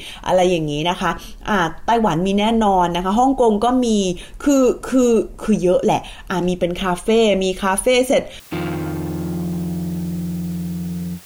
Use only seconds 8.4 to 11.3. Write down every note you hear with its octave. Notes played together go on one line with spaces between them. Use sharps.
F2 D#3 F3